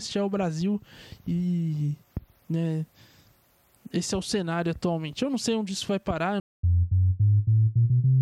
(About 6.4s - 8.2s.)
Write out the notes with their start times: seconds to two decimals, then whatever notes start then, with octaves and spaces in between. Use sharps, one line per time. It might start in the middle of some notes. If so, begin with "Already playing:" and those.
6.63 F2
6.91 F#2
7.20 G#2
7.47 A2
7.75 A#2
7.90 B2
8.04 C3